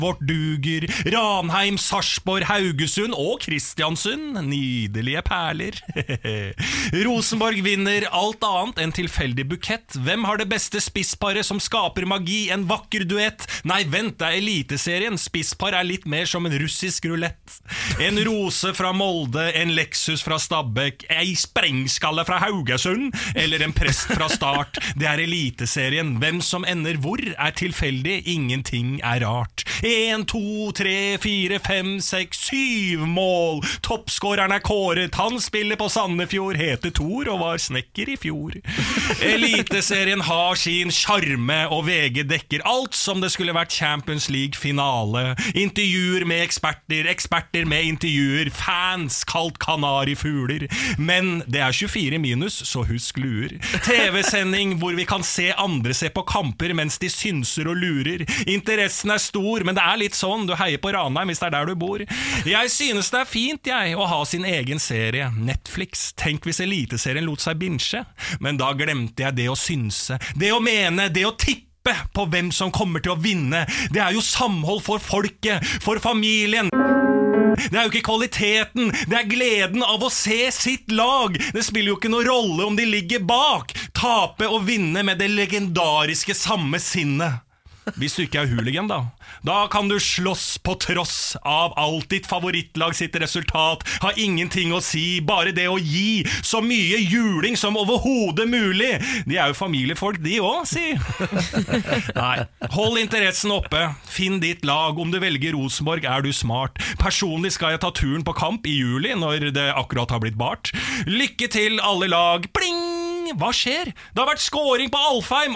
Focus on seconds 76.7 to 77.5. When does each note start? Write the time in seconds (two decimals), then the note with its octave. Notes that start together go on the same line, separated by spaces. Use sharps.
76.73 C4
76.79 C#4
76.88 C4
77.03 G#3
77.33 A3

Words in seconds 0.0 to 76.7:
vårt duger. Ranheim, Sarpsborg, Haugesund og Kristiansund, nydelige perler. Rosenborg vinner alt annet enn tilfeldig bukett. Hvem har det beste spissparet som skaper magi, en vakker duett? Nei, vent, det er Eliteserien, spisspar er litt mer som en russisk rulett. En rose fra Molde, en Lexus fra Stabekk, ei sprengskalle fra Haugesund, eller en prest fra Start. Det er Eliteserien. Hvem som ender hvor, er tilfeldig, ingenting er rart. Én, to, tre, fire, fem, seks, syv mål! Toppskåreren er kåret, han spiller på Sandefjord, heter Thor og var snekker i fjor. Eliteserien har sin sjarme, og VG dekker alt som det skulle vært Champions League-finale. Intervjuer med eksperter, eksperter med intervjuer, fans kalt kanarifugler. Men det er 24 minus, så husk luer. TV-sending hvor vi kan se andre se på kamper mens de synser og lurer. Interessen er stor, men det er litt sånn, du heier på Ranheim hvis det er der du bor. Jeg synes det er fint, jeg, å ha sin egen serie. Netflix. Tenk hvis Eliteserien lot seg binche. Men da glemte jeg det å synse, det å mene, det å tippe på hvem som kommer til å vinne. Det er jo samhold for folket, for familien.